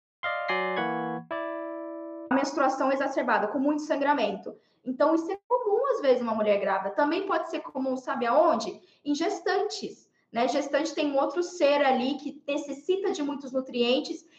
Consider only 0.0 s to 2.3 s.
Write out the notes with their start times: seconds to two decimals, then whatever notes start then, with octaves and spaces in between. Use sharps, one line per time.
0.23 D5 D#5 F5 C6
0.48 F#3 D5 G#5 C6 A#6 C7
0.77 E3 A#3 F#5 B5 C#6 G#6
1.31 E4 D5